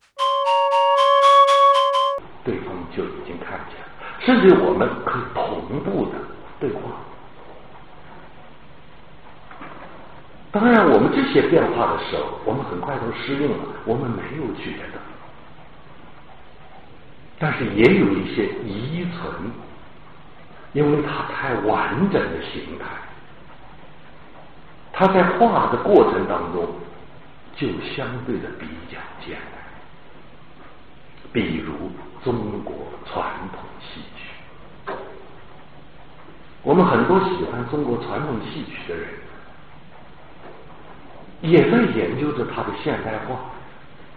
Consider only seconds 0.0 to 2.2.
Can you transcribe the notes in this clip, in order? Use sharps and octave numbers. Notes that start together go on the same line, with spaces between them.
C#5 C6
A#5
A#5
C6
C#6
C#6
C6
C6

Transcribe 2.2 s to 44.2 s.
对方就已经看见了，甚至我们可以同步的对话。当然，我们这些变化的时候，我们很快都适应了，我们没有觉得。但是也有一些遗存，因为它太完整的形态，他在画的过程当中就相对的比较艰难。比如中国传统戏曲，我们很多喜欢中国传统戏曲的人。也在研究着它的现代化，